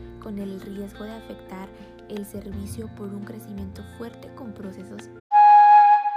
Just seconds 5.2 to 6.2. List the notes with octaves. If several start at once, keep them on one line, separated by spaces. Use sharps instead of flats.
G#5